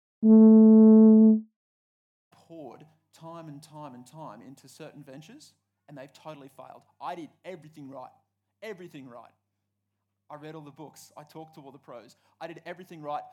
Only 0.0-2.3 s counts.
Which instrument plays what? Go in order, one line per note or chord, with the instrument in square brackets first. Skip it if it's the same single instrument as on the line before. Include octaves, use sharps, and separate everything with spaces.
[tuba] A3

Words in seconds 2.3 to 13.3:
poured time and time and time into certain ventures and they've totally failed. I did everything right. Everything right. I read all the books. I talked to all the pros. I did everything right.